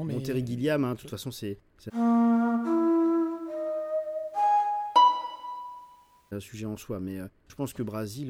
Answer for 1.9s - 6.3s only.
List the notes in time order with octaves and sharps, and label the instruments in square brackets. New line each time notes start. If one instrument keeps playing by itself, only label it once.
[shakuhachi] A#3
E4
D#5
G#5
[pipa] B5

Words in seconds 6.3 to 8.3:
un sujet en soi. Mais euh, je pense que Brésil.